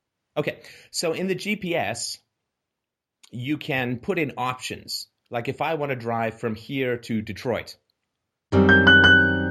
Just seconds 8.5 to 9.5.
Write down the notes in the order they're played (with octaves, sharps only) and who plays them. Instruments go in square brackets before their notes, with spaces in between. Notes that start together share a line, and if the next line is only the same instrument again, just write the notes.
[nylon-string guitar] F#2 D#3 G3 C4
[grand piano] G6
F#6
F#6